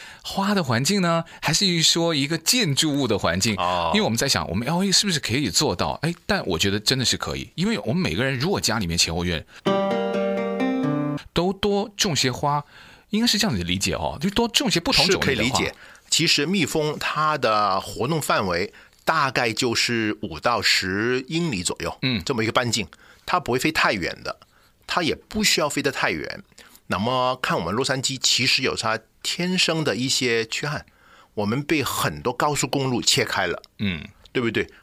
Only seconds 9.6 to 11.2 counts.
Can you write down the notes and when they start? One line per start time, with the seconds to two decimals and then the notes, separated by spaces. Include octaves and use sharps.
9.67 G3 G4
9.91 A#3
10.14 G3
10.37 A#3
10.60 C4
10.83 D3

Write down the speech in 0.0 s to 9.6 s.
花的环境呢，还是说一个建筑物的环境？因为我们在想，我们 LA 是不是可以做到？哎，但我觉得真的是可以。因为我们每个人如果家里面前后院